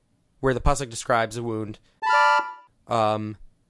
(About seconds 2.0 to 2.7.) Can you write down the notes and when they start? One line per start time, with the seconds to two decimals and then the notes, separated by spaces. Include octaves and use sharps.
2.03 A5
2.06 B5
2.10 F6
2.13 D5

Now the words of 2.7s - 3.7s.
Um,